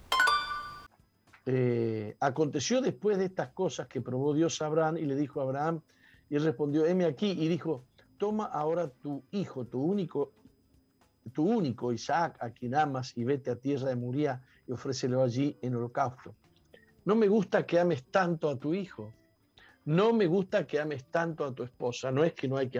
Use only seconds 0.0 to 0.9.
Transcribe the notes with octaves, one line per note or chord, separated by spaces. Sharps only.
C6
F#6
D6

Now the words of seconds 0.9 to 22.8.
Eh, aconteció después de estas cosas que probó Dios a Abraham y le dijo a Abraham, y respondió, heme aquí, y dijo, toma ahora tu hijo, tu único, tu único Isaac, a quien amas, y vete a tierra de Muría y ofrécelo allí en holocausto. No me gusta que ames tanto a tu hijo, no me gusta que ames tanto a tu esposa, no es que no hay que